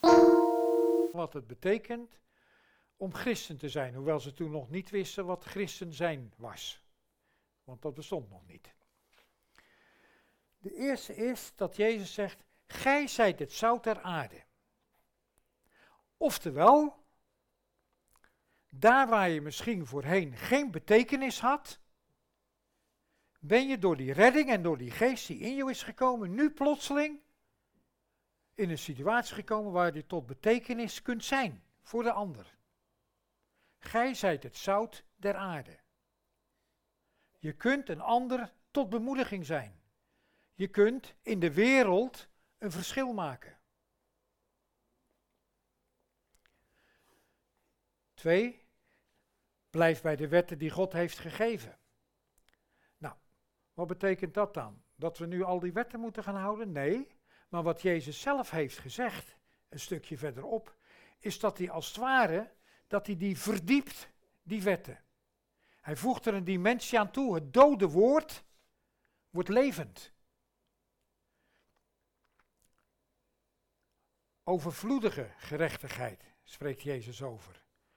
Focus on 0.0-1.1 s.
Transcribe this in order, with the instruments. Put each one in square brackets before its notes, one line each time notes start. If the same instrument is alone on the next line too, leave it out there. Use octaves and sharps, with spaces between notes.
[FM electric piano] E4 F4 A#4